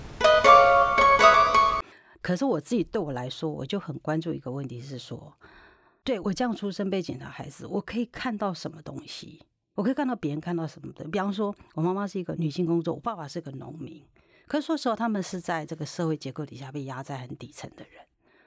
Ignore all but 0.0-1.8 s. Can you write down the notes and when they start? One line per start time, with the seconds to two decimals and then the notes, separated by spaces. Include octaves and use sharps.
0.21 B4 D#5
0.44 C#5 D5 F5 D6
0.98 C#5 C#6
1.19 B4 C#5 E5 D#6
1.34 D6
1.54 C#6